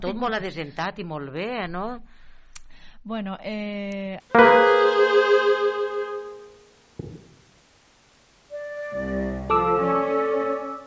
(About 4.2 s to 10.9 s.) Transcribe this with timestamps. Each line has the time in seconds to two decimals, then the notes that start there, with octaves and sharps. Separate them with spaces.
4.35 A#3 G#4 B4 C5
8.51 D5
8.92 C2
9.50 F3 A4 A5 D6 E6
9.81 C#4 D5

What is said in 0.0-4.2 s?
tot tingut... molt adesentat i molt bé, no? Bueno, eh,